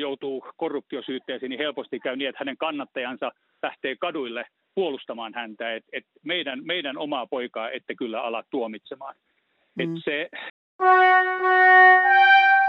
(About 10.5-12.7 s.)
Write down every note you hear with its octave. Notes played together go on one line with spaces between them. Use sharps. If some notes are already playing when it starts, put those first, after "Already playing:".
F#4
F#4
G5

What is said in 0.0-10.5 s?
joutuu korruptiosyytteeseen, niin helposti käy niin, että hänen kannattajansa lähtee kaduille puolustamaan häntä, että et meidän, meidän omaa poikaa ette kyllä ala tuomitsemaan. Mm. Että se